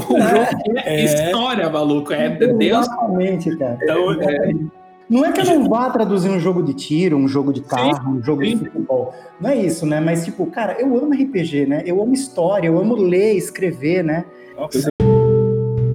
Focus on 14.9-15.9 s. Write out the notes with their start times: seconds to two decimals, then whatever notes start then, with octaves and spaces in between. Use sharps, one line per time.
15.00 B2 G3 A4
15.78 B2